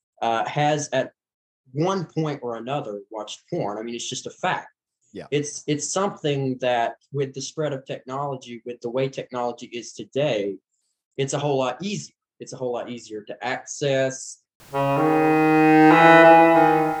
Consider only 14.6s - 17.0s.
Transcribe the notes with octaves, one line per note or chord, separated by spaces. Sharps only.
C#3
D#3
E3
E3
D#3